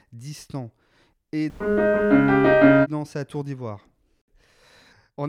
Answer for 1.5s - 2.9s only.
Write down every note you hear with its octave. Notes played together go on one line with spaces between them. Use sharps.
G#3
D#4
G#3
C#3
G4
D#4
C#3